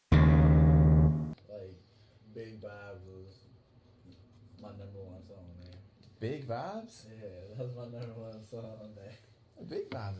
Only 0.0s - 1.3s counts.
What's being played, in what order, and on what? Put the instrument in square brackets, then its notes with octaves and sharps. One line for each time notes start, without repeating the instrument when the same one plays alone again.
[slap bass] D#2 C#3